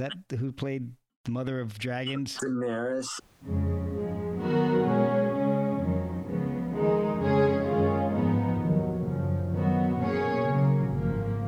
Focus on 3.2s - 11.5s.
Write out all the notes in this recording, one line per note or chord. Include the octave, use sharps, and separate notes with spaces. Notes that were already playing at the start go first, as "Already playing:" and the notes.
F2 C#3 G#3
G#2 F3 G#3
D#3 F#3 B3 F#4 A#4
B2 G#3 C#4 G#4
C#3 G#3 C#4
F2 D#3 F#3
C#2 C#3 F3 B3
D#3 G#3 D#4
F2 C#3 G#3 C#4 G#4
F#2 D#3 G#3 C#4 F4
G#2 F3 B3 D#4
D#2 D#3 F#3
F#2 C#3 F3
D#3 F#3 B3 F#4
B2 A#3 C#4 G#4 C#5
C#3 F#3 A#3
G#1 G#2 F3 A#3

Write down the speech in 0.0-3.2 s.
that who played mother of dragons? Daenerys